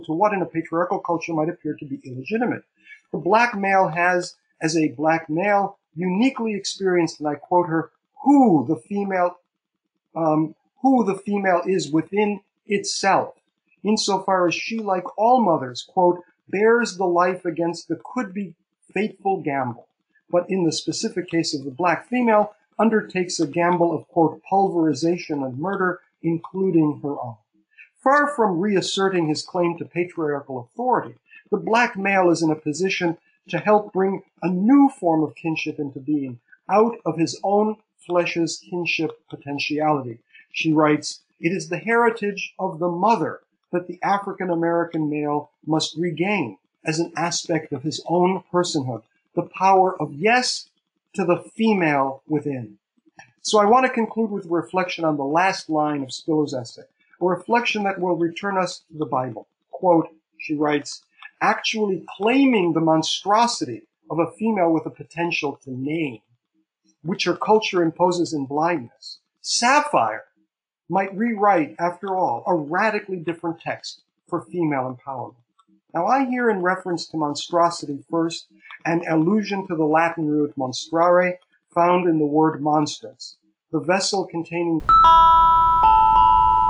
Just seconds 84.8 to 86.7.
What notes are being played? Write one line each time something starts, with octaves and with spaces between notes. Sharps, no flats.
E6
B5
A5
B5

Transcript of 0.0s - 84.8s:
to what in a patriarchal culture might appear to be illegitimate. The black male has, as a black male, uniquely experienced, and I quote her, who the female, um, who the female is within itself, insofar as she, like all mothers, quote, bears the life against the could be fateful gamble. But in the specific case of the black female, undertakes a gamble of, quote, pulverization and murder, including her own. Far from reasserting his claim to patriarchal authority, the black male is in a position to help bring a new form of kinship into being out of his own flesh's kinship potentiality. She writes, It is the heritage of the mother that the African American male must regain as an aspect of his own personhood, the power of yes to the female within. So I want to conclude with a reflection on the last line of Spiller's essay, a reflection that will return us to the Bible. Quote, she writes, actually claiming the monstrosity of a female with a potential to name, which her culture imposes in blindness. Sapphire might rewrite, after all, a radically different text for female empowerment. Now I hear in reference to monstrosity first an allusion to the Latin root monstrare found in the word monstrance, the vessel containing